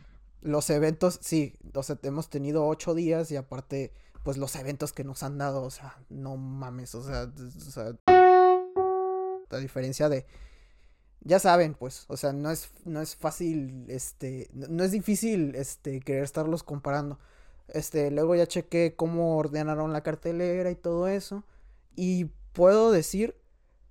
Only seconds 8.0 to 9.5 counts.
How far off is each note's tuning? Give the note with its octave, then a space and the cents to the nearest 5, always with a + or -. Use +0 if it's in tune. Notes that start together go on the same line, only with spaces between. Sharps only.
F#4 -15
F#4 +30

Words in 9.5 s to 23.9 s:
a diferencia de, ya saben, pues, o sea, no es, no es fácil, este, no es difícil, este, querer estarlos comparando. Este, luego ya chequé cómo ordenaron la cartelera y todo eso. Y puedo decir